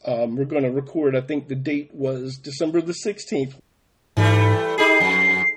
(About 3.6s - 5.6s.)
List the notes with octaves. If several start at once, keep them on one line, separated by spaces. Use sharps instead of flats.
G#2 E3 G3 A3
D#4 G4 G#4 C7
F2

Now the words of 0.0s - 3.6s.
Um, we're going to record. I think the date was December the 16th.